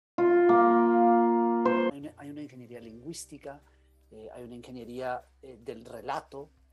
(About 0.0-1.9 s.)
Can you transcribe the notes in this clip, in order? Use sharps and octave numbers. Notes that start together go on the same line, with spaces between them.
F4
A#3
C5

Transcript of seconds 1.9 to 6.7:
Hay una, ingeniería lingüística, eh, hay una ingeniería eh, del relato,